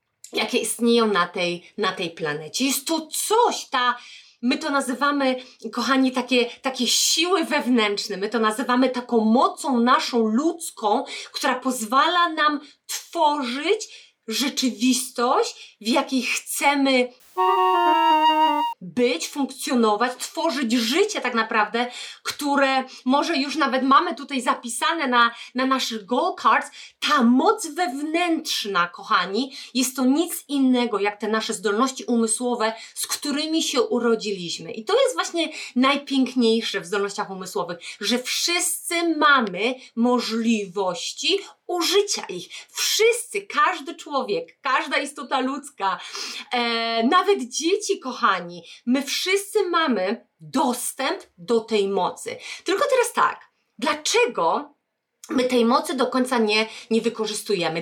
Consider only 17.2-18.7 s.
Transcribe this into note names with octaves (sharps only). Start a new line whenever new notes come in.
F#4 A#5
G4
F#4
F4
D#4
E4
D#4
D#4
D4